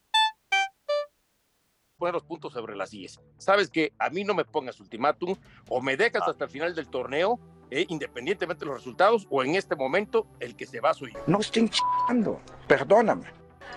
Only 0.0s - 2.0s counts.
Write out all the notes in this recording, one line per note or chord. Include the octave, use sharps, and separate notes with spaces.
A5
G5
D5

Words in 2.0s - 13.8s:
poner los puntos sobre las IES. Sabes que a mí no me pongas ultimátum o me dejas hasta el final del torneo, independientemente de los resultados, o en este momento el que se va soy yo. No estén chingando, perdóname